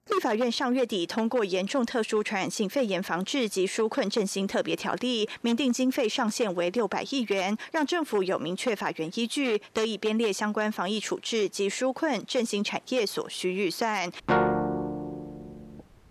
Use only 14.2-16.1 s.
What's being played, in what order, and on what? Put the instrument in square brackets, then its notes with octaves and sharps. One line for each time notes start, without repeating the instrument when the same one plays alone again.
[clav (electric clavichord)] D2 F3 D4 F#4 A#4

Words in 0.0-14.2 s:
立法院上月底通过严重特殊传染性肺炎防治及纾困振兴特别条例，明定经费上限为六百亿元，让政府有明确法源依据，得以编列相关防疫处置及纾困振兴产业所需预算。